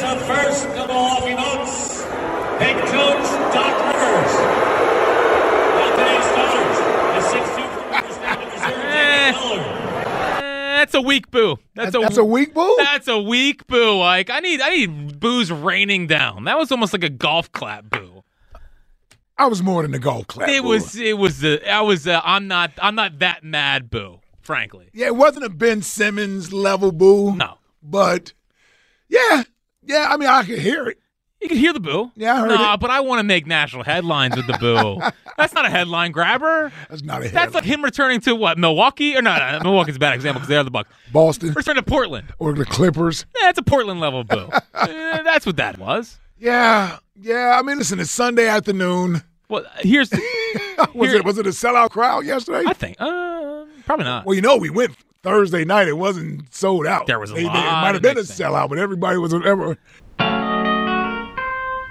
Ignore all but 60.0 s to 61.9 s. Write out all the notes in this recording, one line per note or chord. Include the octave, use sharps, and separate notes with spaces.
F#3 A3 C#4 F5
D#5
D#5
F#4
A#4
C5